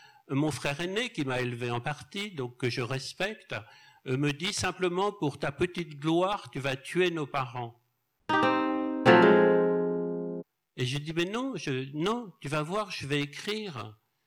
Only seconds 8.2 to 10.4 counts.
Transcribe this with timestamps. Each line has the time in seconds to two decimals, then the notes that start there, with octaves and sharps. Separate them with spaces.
8.29 D#4 G4
8.43 C4
9.06 F3 F#3 A3 C4
9.22 G#3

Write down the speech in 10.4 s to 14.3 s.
Et je dis, mais non, je, non, tu vas voir, je vais écrire.